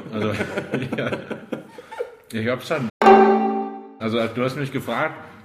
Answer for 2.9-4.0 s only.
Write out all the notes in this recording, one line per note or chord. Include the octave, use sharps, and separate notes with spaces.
A3 C#4 G4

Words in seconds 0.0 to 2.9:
Also, ja. Ich glaube schon.